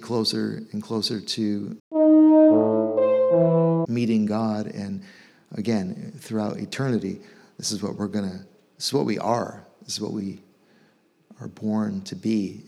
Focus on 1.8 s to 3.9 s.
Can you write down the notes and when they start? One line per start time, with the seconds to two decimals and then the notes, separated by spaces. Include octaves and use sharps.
1.93 D#4
2.50 A2
2.97 C5
3.31 E3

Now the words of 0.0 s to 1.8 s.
closer and closer to